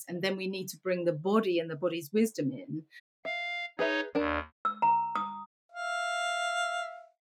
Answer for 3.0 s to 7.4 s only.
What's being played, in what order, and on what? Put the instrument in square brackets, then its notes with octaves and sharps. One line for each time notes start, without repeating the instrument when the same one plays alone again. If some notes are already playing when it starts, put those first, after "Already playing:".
[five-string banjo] E5 [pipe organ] F5
[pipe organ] D#4 C#5 [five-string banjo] G#4 B4 E5
[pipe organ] D#2 [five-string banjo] D4 A#4 A5
[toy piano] E6
A#5
D#6
[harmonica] E5 F5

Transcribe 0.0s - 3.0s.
And then we need to bring the body and the body's wisdom in